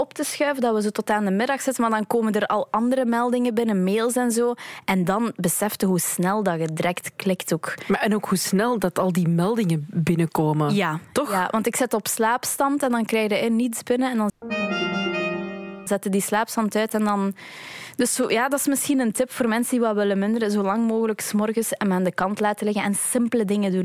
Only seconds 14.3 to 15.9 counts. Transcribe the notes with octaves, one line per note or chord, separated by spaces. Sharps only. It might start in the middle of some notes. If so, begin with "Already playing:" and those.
A#3
G#3 D#5
G3
F3 F5
F3
G3 F5
F3
D#5
F3
G3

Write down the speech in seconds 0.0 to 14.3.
op te schuiven, dat we zo tot aan de middag zitten, maar dan komen er al andere meldingen binnen, mails en zo. En dan besef je hoe snel dat je direct klikt ook. Maar en ook hoe snel dat al die meldingen binnenkomen. Ja, Toch? Ja, want ik zet op slaapstand en dan krijg je in niets binnen en dan